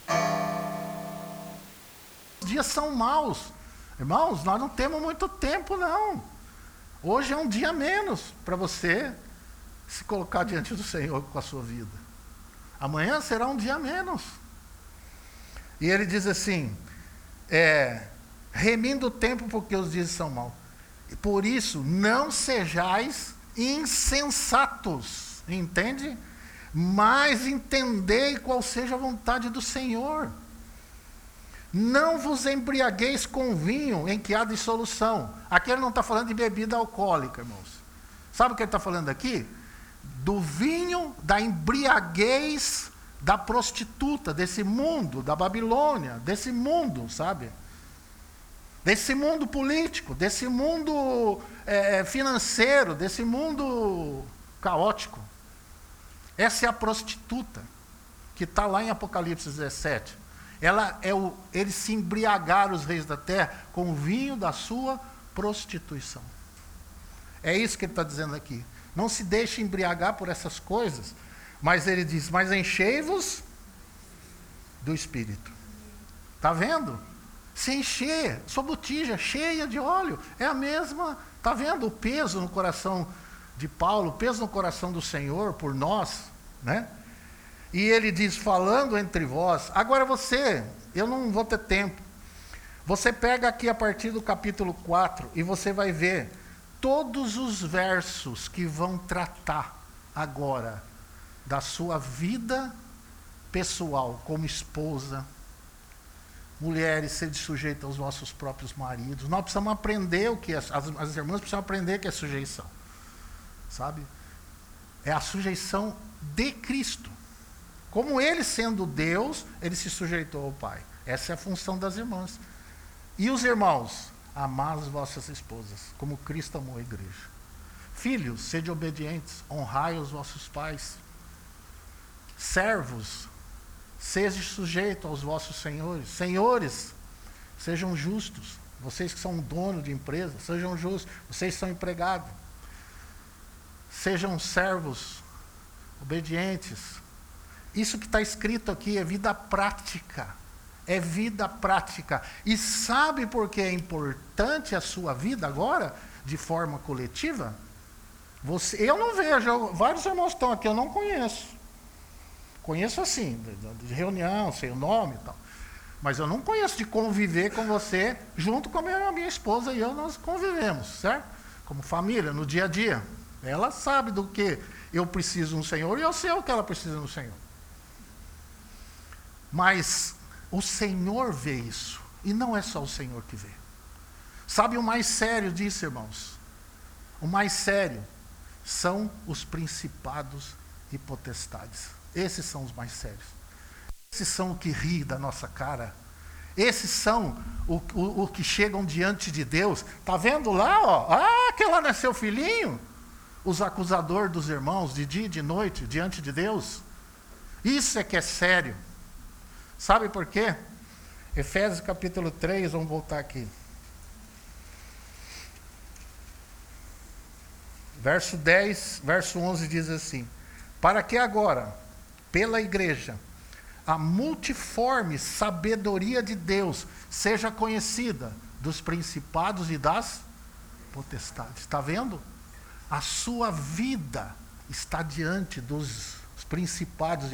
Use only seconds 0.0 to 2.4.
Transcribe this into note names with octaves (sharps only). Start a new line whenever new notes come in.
E2 G2 F3 G4 C#5 G5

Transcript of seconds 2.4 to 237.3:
dias são maus. Irmãos, nós não temos muito tempo, não. Hoje é um dia menos para você se colocar diante do Senhor com a sua vida. Amanhã será um dia menos. E ele diz assim: é, remindo o tempo, porque os dias são maus. Por isso, não sejais insensatos, entende? Mas entendei qual seja a vontade do Senhor. Não vos embriagueis com vinho em que há dissolução. Aqui ele não está falando de bebida alcoólica, irmãos. Sabe o que ele está falando aqui? Do vinho, da embriaguez da prostituta, desse mundo, da Babilônia, desse mundo, sabe? Desse mundo político, desse mundo é, financeiro, desse mundo caótico. Essa é a prostituta, que está lá em Apocalipse 17. Ela é o, eles se embriagaram, os reis da terra, com o vinho da sua prostituição. É isso que ele está dizendo aqui. Não se deixe embriagar por essas coisas, mas ele diz: Mas enchei-vos do Espírito. Está vendo? Se encher, sua botija cheia de óleo, é a mesma. Está vendo o peso no coração de Paulo, o peso no coração do Senhor por nós, né? E ele diz: falando entre vós. Agora você, eu não vou ter tempo. Você pega aqui a partir do capítulo 4 e você vai ver todos os versos que vão tratar agora da sua vida pessoal como esposa. Mulheres, sede sujeita aos vossos próprios maridos. Nós precisamos aprender o que é, as, as irmãs precisam aprender o que é sujeição. Sabe? É a sujeição de Cristo. Como ele, sendo Deus, ele se sujeitou ao Pai. Essa é a função das irmãs. E os irmãos, amar as vossas esposas, como Cristo amou a igreja. Filhos, sede obedientes, honrai os vossos pais. Servos, sejam sujeitos aos vossos senhores. Senhores, sejam justos. Vocês que são dono de empresa, sejam justos. Vocês são empregados. Sejam servos, obedientes, isso que está escrito aqui é vida prática. É vida prática. E sabe por que é importante a sua vida agora, de forma coletiva? Você, eu não vejo, vários irmãos estão aqui, eu não conheço. Conheço assim, de, reunião, sei o nome e tal. Mas eu não conheço de conviver com você, junto com a minha, minha esposa e eu, nós convivemos, certo? Como família, no dia a dia. Ela sabe do que eu preciso no Senhor e eu sei o que ela precisa no Senhor. Mas o Senhor vê isso. E não é só o Senhor que vê. Sabe o mais sério disso, irmãos? O mais sério são os principados e potestades. Esses são os mais sérios. Esses são o que ri da nossa cara. Esses são o, o, o que chegam diante de Deus. Está vendo lá? Ó? Ah, que lá não é seu filhinho? Os acusadores dos irmãos, de dia e de noite, diante de Deus. Isso é que é sério. Sabe por quê? Efésios capítulo 3, vamos voltar aqui. Verso 10, verso 11 diz assim: para que agora, pela igreja, a multiforme sabedoria de Deus seja conhecida dos principados e das potestades. Está vendo? A sua vida está diante dos principados